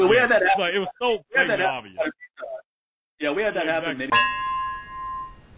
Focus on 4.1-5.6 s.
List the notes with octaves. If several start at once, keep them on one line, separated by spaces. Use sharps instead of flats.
C6 G#6 A#6 E7 F7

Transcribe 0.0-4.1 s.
Well, we had that like, it was so obvious. Yeah, we had that yeah, happen exactly.